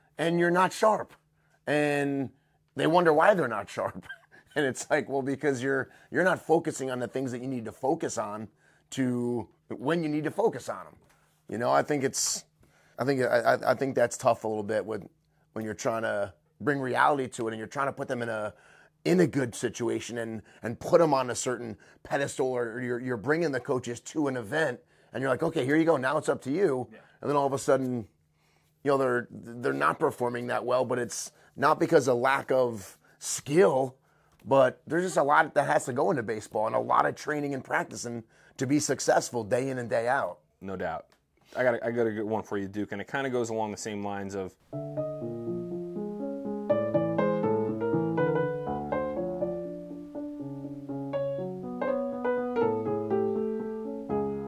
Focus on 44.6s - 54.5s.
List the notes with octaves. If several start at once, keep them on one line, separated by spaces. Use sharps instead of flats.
D3 E5
D3 D#5
A#2
F3
F3
G#3
C#4
G#3
A2 D5
E3 D5
G#3 C5
A2 A4
A2
A#4
E3
D3 B4
A#4
B4
D3
D2
D2 C5
F3 C#5
F3 D5
D4
D4
D4
C#3
D4
C#3
C#3 C#5
F#3
B3
C5
B3 C#5
B3
B4
B3
A#4
A2 A4
A2 G#4
A3 G4
A3
A3
C#4
C#2 G#4